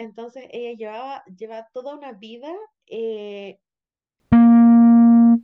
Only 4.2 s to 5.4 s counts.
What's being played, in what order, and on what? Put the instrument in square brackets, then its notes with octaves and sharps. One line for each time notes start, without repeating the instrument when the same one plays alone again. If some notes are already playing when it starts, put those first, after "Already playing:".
[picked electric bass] A#3